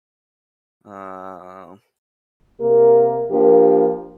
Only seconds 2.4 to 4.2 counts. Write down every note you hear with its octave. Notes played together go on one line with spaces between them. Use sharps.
C3 A#3 G4 A#4
F3 A#3 D4 G4 A#4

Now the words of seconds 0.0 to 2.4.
Ah.